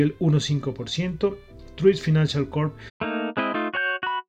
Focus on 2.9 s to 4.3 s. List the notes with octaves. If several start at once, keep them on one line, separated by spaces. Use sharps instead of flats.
A3 A#3 D#4
G#3 C4 E4 D#5
A3 D#4 F4
F#4 C#5 G5 G6
F#4 B5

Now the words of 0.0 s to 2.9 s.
el 1,5%, Truist Financial Corp